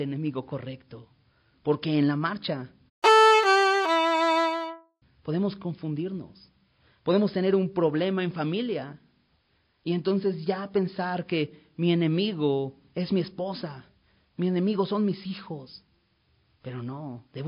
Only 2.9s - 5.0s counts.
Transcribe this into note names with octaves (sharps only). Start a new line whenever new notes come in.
A4
G4
E4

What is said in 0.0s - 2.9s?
enemigo correcto, porque en la marcha